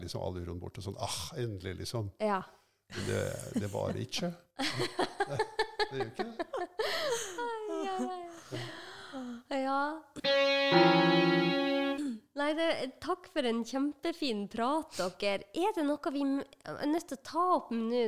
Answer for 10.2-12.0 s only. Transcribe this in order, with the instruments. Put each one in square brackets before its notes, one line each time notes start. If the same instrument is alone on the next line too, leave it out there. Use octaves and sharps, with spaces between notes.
[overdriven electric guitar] C#4
[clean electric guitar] E3 F3 A#4 [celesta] F4 G5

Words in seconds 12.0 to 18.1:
Nei, det, takk for en kjempefin prat, dere. Er det noe vi er nødt til å ta opp nå